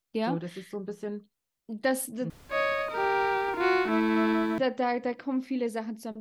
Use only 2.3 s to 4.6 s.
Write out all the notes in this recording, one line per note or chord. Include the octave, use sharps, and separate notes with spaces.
C#5 D#5
G4 A#4
F4 F#4
A3 E4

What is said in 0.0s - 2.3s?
Ja. So, das ist so ein bisschen. Das, hm.